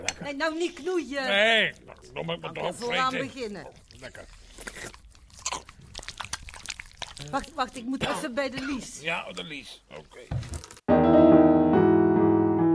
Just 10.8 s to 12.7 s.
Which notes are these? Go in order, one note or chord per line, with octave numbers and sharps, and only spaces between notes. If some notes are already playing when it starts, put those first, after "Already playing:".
E2 D#3 D#4
E4
D#4
E4
E2 D#3
G#2 E3 F#4
G#2 E3
E3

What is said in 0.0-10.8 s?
lekker. Nee, nou niet knoeien. Nee, ik moet we vooraan beginnen. Lekker. Wacht, wacht, ik moet even bij de lies. Ja, de lies. Oké.